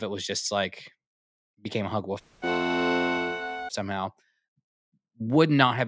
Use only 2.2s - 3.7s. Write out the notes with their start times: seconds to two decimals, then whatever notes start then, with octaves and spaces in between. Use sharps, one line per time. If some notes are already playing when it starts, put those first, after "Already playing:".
2.44 F2 A3 C4 F#5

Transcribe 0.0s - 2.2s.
it was just like became a hug wolf